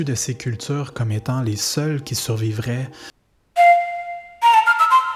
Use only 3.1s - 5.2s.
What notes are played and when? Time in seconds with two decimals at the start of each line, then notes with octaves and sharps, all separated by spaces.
3.57 F5
4.43 A#5
4.54 A5
4.67 F6
4.79 E6
4.91 C6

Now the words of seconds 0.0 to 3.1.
de ces cultures comme étant les seuls qui survivraient